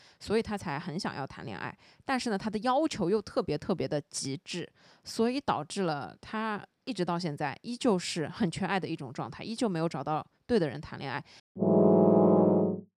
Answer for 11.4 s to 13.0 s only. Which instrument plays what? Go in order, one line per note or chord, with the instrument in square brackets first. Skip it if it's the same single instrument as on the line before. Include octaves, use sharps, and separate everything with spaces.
[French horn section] G#2 E3 F#3 G#3 A3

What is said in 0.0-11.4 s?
所以他才很想要谈恋爱。但是呢，他的要求又特别特别的极致，所以导致了他一直到现在依旧是很缺爱的一种状态，依旧没有找到对的人谈恋爱，